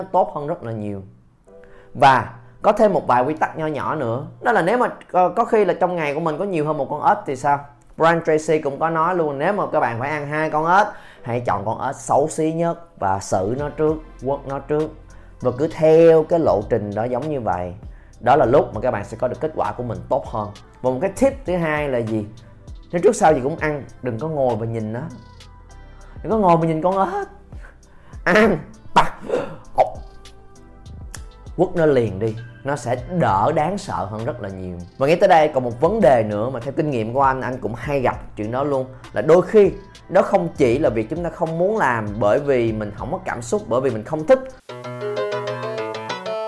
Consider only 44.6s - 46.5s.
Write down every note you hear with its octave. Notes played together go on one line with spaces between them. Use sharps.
B2
B2
G#3
G#3 C5
B2 B4
B2 C5
A3
A2
A2
F#3 B4
A3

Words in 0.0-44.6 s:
tốt hơn rất là nhiều. Và có thêm một vài quy tắc nho nhỏ nữa. Đó là nếu mà có khi là trong ngày của mình có nhiều hơn một con ếch thì sao? Brian Tracy cũng có nói luôn, nếu mà các bạn phải ăn hai con ếch, hãy chọn con ếch xấu xí nhất và xử nó trước, quất nó trước. Và cứ theo cái lộ trình đó giống như vậy. Đó là lúc mà các bạn sẽ có được kết quả của mình tốt hơn. Và một cái tip thứ hai là gì? Nếu trước sau gì cũng ăn, đừng có ngồi và nhìn nó. Đừng có ngồi và nhìn con ếch. Ăn bạc quất nó liền đi. Nó sẽ đỡ đáng sợ hơn rất là nhiều. Và nghĩ tới đây, còn một vấn đề nữa mà theo kinh nghiệm của anh anh cũng hay gặp chuyện đó luôn, là đôi khi nó không chỉ là việc chúng ta không muốn làm bởi vì mình không có cảm xúc, bởi vì mình không thích,